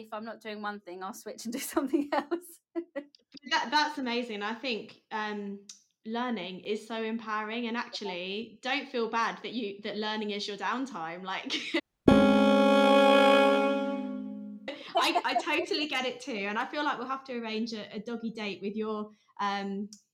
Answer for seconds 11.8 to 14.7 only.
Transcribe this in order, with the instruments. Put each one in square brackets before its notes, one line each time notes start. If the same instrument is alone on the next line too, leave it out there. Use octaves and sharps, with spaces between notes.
[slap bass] G#3 C4 [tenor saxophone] C#4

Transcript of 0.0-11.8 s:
If I'm not doing one thing, I'll switch and do something else. that, that's amazing. I think um, learning is so empowering and actually don't feel bad that you that learning is your downtime like